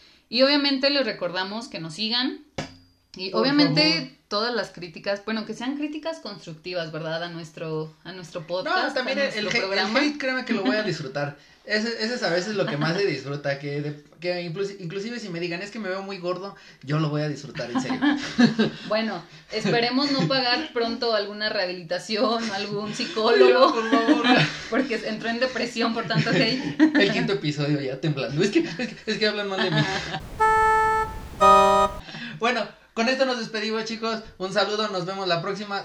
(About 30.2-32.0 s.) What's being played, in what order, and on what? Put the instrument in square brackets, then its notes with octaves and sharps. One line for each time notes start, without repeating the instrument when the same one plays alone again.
[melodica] A4
G3 D#5 D#6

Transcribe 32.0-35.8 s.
Bueno, con esto nos despedimos, chicos. Un saludo, nos vemos la próxima.